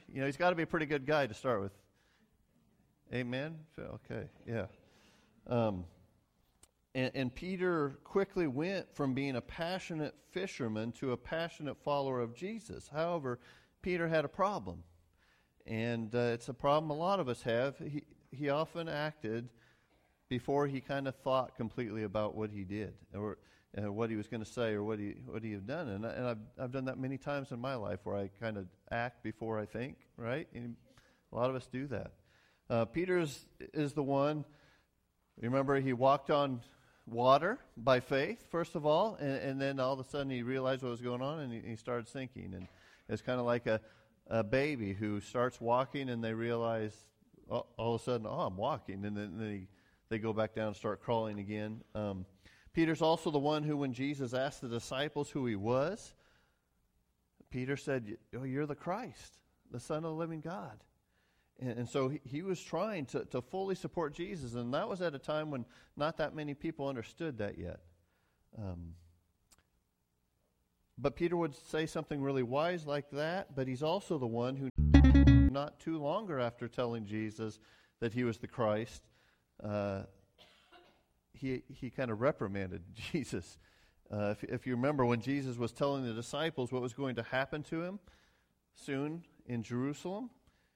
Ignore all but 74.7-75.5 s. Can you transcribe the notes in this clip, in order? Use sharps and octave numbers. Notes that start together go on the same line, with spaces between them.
D2
C#2 C#4
C4
C#2 C#4
B2 C#4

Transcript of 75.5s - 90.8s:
not too longer after telling Jesus that he was the Christ, uh, he, he kind of reprimanded Jesus. Uh, if, if you remember when Jesus was telling the disciples what was going to happen to him soon in Jerusalem,